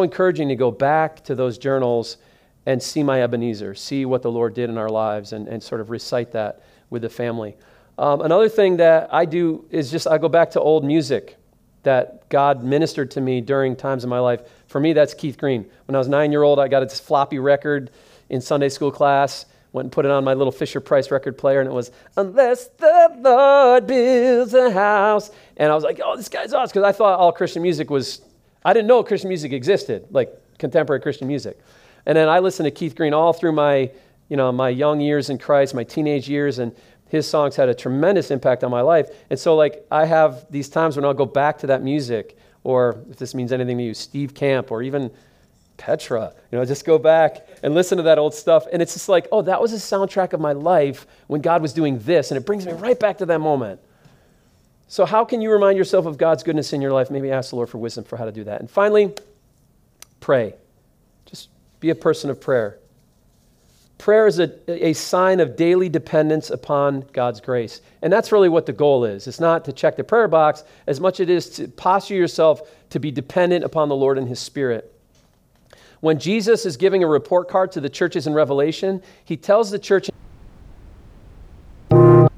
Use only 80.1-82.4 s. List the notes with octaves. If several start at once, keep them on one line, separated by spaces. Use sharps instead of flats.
B2 D#3 F4